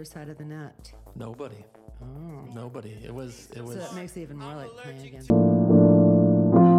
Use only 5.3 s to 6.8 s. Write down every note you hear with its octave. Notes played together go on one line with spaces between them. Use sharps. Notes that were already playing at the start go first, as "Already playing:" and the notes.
Already playing: A2 F3 A#3 D4
A2 F3 A#3 D4
F3 C4 F4